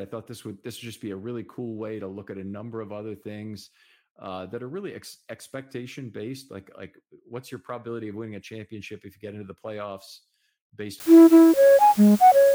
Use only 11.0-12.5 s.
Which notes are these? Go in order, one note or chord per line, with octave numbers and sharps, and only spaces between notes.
E4
E4
C#5
G#5
G#3
F#5
C#5